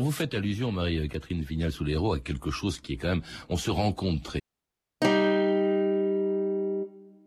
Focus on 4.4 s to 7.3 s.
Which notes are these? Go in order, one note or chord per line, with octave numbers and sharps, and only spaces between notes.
G3 D#4